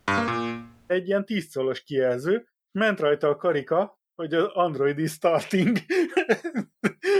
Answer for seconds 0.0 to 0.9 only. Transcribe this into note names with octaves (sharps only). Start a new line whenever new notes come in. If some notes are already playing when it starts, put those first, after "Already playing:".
G2
A#3
A#2